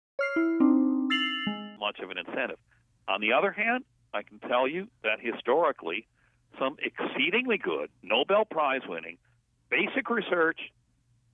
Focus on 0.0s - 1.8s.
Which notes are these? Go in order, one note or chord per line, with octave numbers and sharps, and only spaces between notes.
C#5 F6 C7
E4
C4 D4 D#4
E6 A6 C7 F7 F#7
G#3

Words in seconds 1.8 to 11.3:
much of an incentive. On the other hand, I can tell you that historically, some exceedingly good Nobel Prize winning basic research